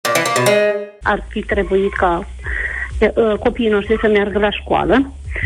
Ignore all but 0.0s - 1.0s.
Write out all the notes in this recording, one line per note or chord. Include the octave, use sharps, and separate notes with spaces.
A#2
E3
A#3
B2
G#3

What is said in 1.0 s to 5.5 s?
Ar fi trebuit ca uh, copiii noștri să meargă la școală.